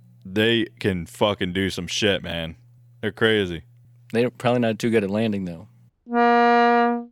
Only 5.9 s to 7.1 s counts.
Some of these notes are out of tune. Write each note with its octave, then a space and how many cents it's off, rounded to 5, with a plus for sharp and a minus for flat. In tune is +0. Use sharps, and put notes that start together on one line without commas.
A#3 +30